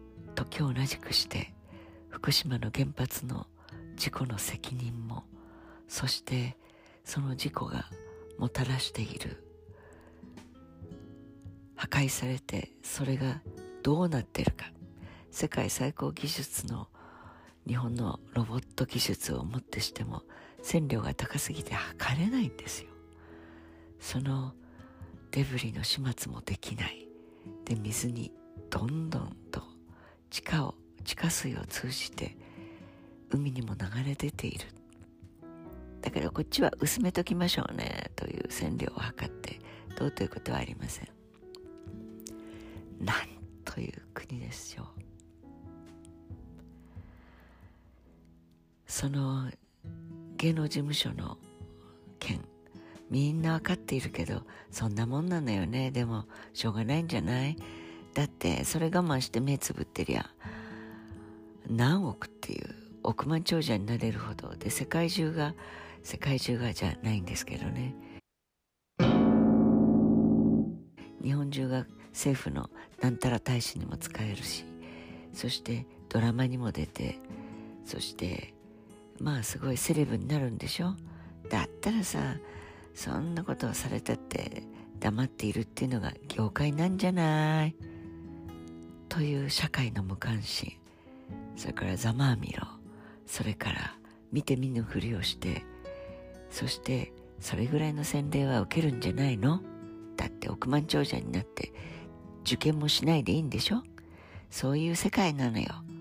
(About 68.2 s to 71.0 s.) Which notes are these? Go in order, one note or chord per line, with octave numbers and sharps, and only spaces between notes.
E1 A1 B2 F3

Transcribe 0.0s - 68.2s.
時を同じくして福島の原発の事故の責任もそしてその事故がもたらしている。破壊されてそれがどうなってるか。世界最高技術の日本のロボット技術をもってしても線量が高すぎて測れないんですよ。そのデブリの始末もできない。で水にどんどんと地下を地下水を通じて海にも流れ出ている。だからこっちは薄めときましょうねという線量を測ってどうということはありません。なんという国でしょうその芸能事務所の件みんなわかっているけどそんなもんなのよね。でもしょうがないんじゃない？だってそれ我慢して目つぶってりゃ何億っていう億万長者になれるほどで世界中が世界中がじゃないんですけどね。